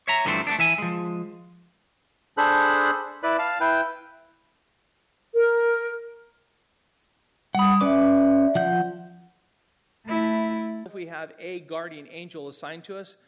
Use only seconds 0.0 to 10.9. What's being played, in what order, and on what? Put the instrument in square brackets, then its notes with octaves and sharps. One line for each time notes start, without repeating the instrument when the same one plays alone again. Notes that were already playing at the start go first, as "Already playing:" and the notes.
[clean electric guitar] C#5 E5 A#5
G2 D3 E3 F3 A3 C4
A3 B3 D4
E3 E5 G#5
F3 G#3
[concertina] D4 G#4 A4 C5 B5 F#6
E4 B4 D5 B5
F5 A5
E4 B4 G5
[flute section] A#4
[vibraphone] G3 D#6 [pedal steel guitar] F#5 B5
[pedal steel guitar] C#4 B4 D6 [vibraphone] D5 E5
[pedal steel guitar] F3 F#5 G6
[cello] A3 E4